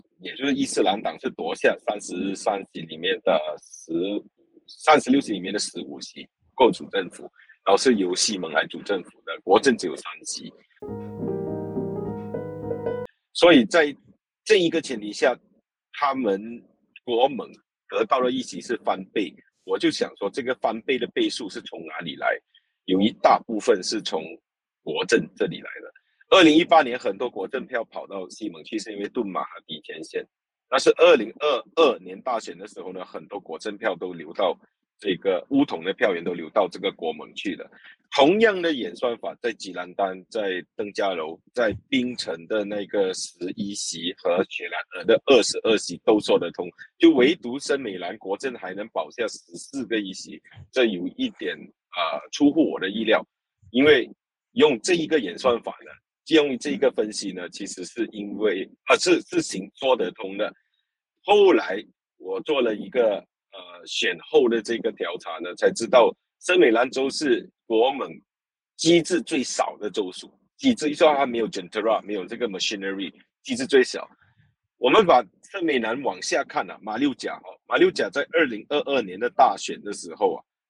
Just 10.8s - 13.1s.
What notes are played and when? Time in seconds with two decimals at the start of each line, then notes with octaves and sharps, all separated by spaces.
10.82 G#4
10.88 G#2 A#4
11.07 A#4
11.17 E3 G3 A#3
11.28 G4
11.47 G#2 D#4
11.75 E3 G3 A#3 G4
11.96 G#4
12.05 G#2 A#4
12.34 D#3 G#3 B4
12.62 G#2 A#4
12.71 B4
12.79 A#4
12.86 B4